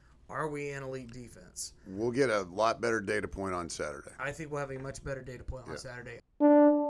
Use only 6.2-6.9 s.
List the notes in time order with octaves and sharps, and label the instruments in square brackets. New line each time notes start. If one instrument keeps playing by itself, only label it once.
[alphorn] D4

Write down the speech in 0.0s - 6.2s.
Are we an elite defense? We'll get a lot better data point on Saturday. I think we'll have a much better data point on Saturday.